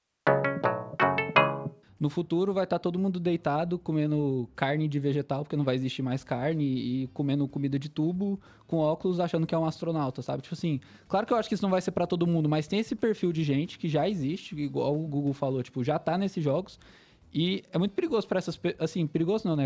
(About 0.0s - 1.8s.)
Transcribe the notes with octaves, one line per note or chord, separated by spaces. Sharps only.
C#2 C#3 F#3 B3
C#4
B1 A2 F#3
F#2 C#3 F#3 A3 F#4
A4
C#2 C#3 E3 G#3 G#4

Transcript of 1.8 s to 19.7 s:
no futuro vai estar tá todo mundo deitado, comendo carne de vegetal, porque não vai existir mais carne, e comendo comida de tubo, com óculos, achando que é um astronauta, sabe? Tipo assim, claro que eu acho que isso não vai ser para todo mundo, mas tem esse perfil de gente que já existe, igual o Google falou, tipo, já tá nesses jogos. E é muito perigoso para essas assim, perigoso não, né?